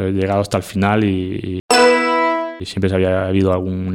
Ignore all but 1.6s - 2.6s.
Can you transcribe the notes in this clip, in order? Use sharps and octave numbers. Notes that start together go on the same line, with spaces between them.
B3 E4 B4 E7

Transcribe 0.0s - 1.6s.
eh, llegado hasta el final y,